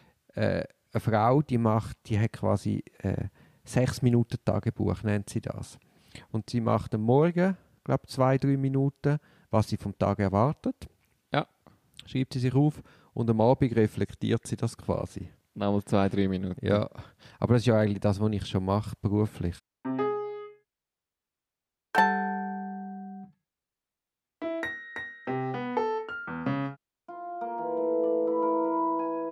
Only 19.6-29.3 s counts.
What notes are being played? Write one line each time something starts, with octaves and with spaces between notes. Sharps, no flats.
C3
G#4
G3 A4 F#5 A5 G6
E4
A#6
A#6
C3
B3
A4
F6
E2
C#3
F4
A#3
E3
A3
D5
E4
A#4
B4
G#5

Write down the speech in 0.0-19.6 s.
Äh, eine Frau, die macht, die hat quasi äh, sechs Minuten Tagebuch, nennt sie das. Und sie macht am Morgen, glaube zwei, drei Minuten, was sie vom Tag erwartet. Ja. Schreibt sie sich auf und am Abend reflektiert sie das quasi. Nochmal zwei, drei Minuten. Ja, aber das ist ja eigentlich das, was ich schon mache beruflich.